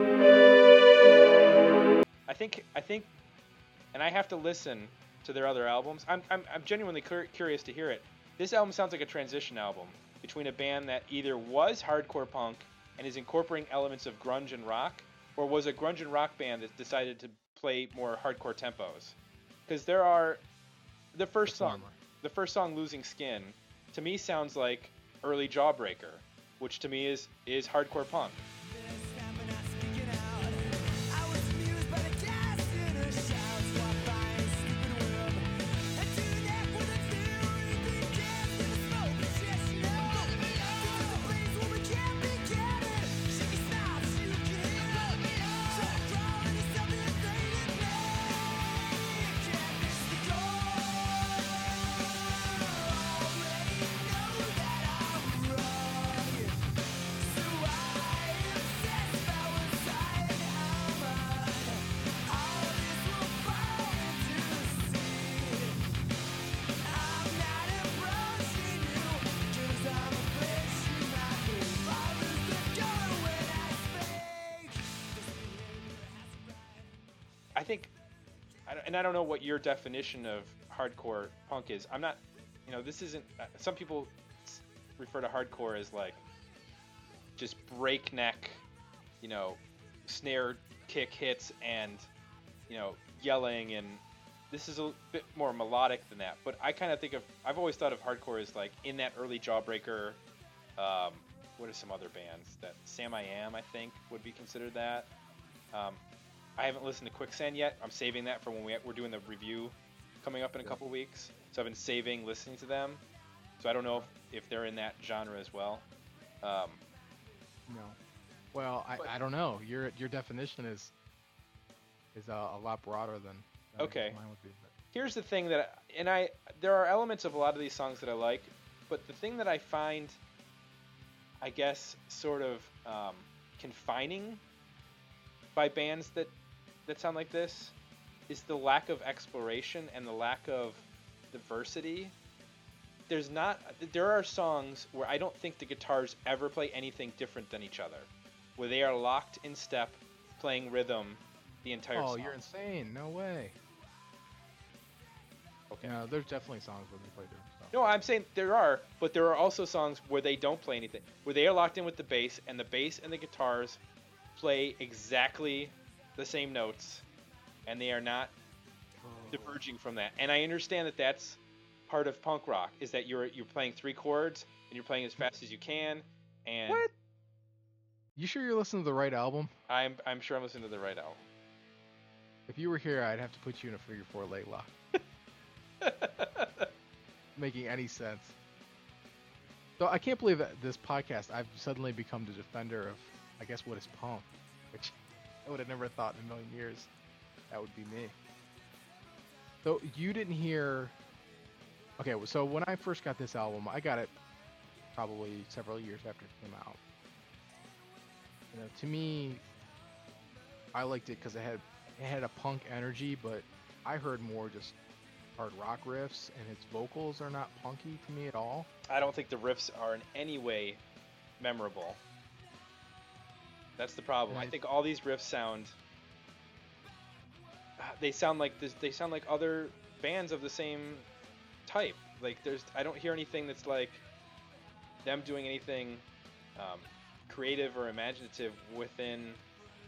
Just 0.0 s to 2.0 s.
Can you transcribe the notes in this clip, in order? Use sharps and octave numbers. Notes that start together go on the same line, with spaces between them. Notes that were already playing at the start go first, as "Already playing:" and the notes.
Already playing: G#3 C4
B4 D5
E3 G#3 C4